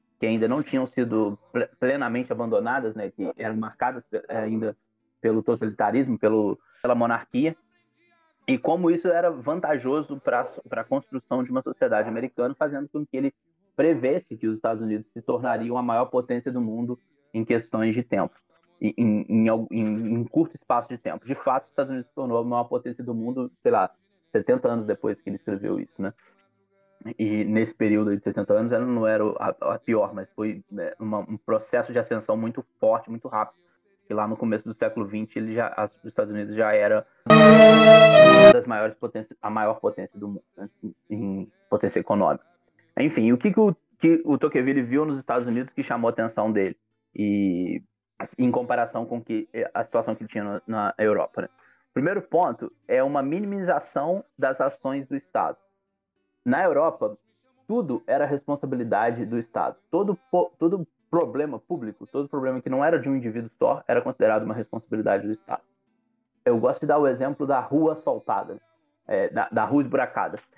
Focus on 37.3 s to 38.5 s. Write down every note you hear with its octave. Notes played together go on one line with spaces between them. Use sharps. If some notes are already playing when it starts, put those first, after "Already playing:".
Already playing: D#3 A3 D#5
E5
C3 E3 G3 D#5